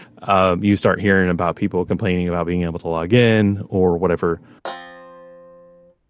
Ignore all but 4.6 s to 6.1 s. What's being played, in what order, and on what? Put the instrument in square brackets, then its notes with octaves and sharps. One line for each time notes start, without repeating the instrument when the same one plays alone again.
[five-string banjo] F3 C4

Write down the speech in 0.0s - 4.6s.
uh, you start hearing about people complaining about being able to log in or whatever